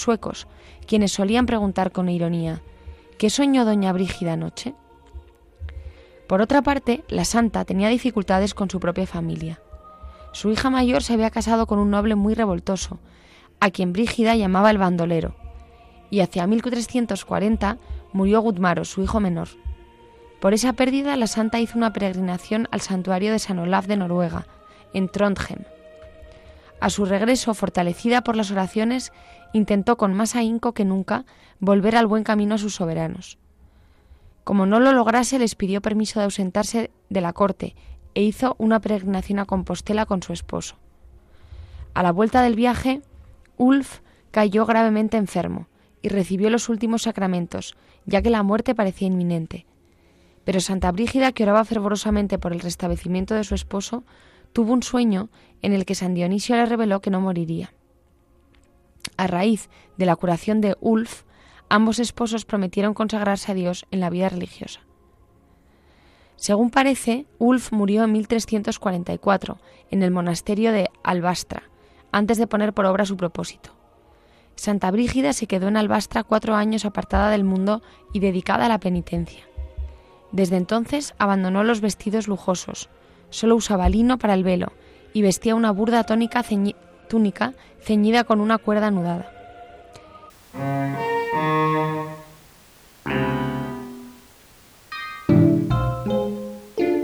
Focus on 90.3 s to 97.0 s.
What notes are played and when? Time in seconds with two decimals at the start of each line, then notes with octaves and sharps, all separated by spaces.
90.53 C#3
90.96 A#4
91.33 D#3
93.06 C#2 C3 B3 G4
94.92 D6 D#6 G6 A#6 C7 D#7
95.29 A2 C3 E3 G#3 D4 E4
95.70 B1 B2 C5 F5 E6
96.06 G#3 G#4 C5
96.78 D4 F4 A4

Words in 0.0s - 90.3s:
suecos, quienes solían preguntar con ironía ¿Qué soñó doña Brígida anoche? Por otra parte, la santa tenía dificultades con su propia familia. Su hija mayor se había casado con un noble muy revoltoso, a quien Brígida llamaba el bandolero, y hacia 1340 murió Gudmaro, su hijo menor. Por esa pérdida, la santa hizo una peregrinación al santuario de San Olaf de Noruega, en Trondheim. A su regreso, fortalecida por las oraciones, intentó con más ahínco que nunca volver al buen camino a sus soberanos. Como no lo lograse, les pidió permiso de ausentarse de la corte e hizo una peregrinación a Compostela con su esposo. A la vuelta del viaje, Ulf cayó gravemente enfermo y recibió los últimos sacramentos, ya que la muerte parecía inminente. Pero Santa Brígida, que oraba fervorosamente por el restablecimiento de su esposo, tuvo un sueño en el que San Dionisio le reveló que no moriría. A raíz de la curación de Ulf, ambos esposos prometieron consagrarse a Dios en la vida religiosa. Según parece, Ulf murió en 1344 en el monasterio de Albastra, antes de poner por obra su propósito. Santa Brígida se quedó en Albastra cuatro años apartada del mundo y dedicada a la penitencia. Desde entonces abandonó los vestidos lujosos, solo usaba lino para el velo y vestía una burda túnica ceñida con una cuerda anudada.